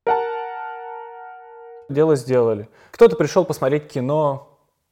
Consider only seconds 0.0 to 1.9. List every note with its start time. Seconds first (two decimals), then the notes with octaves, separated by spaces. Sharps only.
0.07 A#4 F#5 A5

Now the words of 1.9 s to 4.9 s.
дело сделали. Кто-то пришел посмотреть кино,